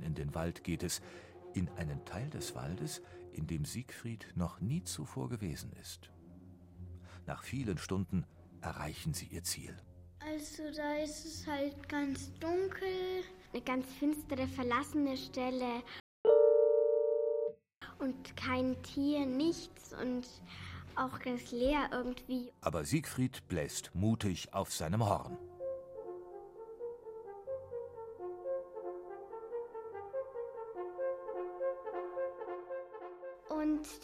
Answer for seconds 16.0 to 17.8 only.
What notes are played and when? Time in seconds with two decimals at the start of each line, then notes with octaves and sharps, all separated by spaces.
16.25 A4 A#4 D5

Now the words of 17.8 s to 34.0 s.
und kein Tier, nichts und auch ganz leer irgendwie. Aber Siegfried bläst mutig auf seinem Horn. Und